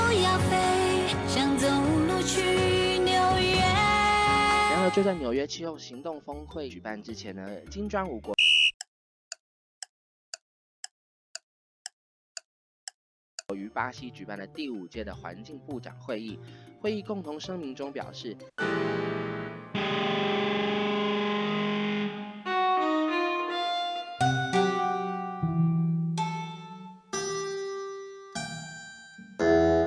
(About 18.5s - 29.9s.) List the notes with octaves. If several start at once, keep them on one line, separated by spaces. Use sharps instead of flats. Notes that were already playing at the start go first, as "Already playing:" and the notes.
A#1 E3 G#3 G4 A4 F#6
G#3 G4
F#4
D#4
F4
F5
C3 F#5
F#3 G4 F#5
E3
A4
G4
G5
E2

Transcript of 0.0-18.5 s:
要飞，想走路去纽约。就在纽约气候行动峰会举办之前呢，金砖五国于巴西举办了第五届的环境部长会议。会议共同声明中表示，